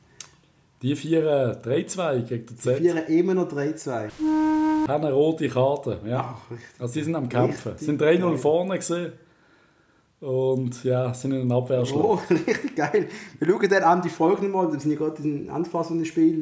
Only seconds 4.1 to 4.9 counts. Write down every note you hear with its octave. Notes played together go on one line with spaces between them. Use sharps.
D#4